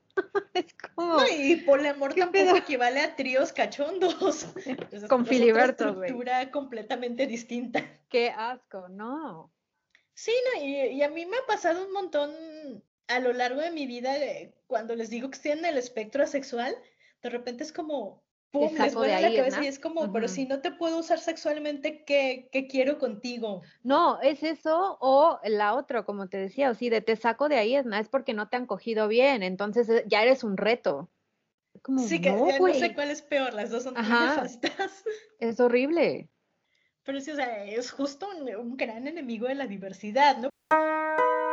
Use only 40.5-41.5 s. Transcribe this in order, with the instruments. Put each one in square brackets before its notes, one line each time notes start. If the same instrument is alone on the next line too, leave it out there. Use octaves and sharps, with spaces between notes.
[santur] D#4
B4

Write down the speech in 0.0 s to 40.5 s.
es como. y poliamor tampoco equivale a tríos cachondos. Con Filiberto. Es una estructura completamente distinta. Qué asco, no. Sí, no, y, a mí me ha pasado un montón a lo largo de mi vida, cuando les digo que estoy en el espectro asexual, de repente es como, pum, les vuelve la cabeza y es como, pero si no te puedo usar sexualmente, ¿qué, ¿qué, quiero contigo? No, es eso o la otra, como te decía, o si de te saco de ahí es, es porque no te han cogido bien, entonces eh, ya eres un reto. sí, que no, sé cuál es peor, las dos son nefastas. Es horrible. Pero sí, o sea, es justo un, gran enemigo de la diversidad, ¿no?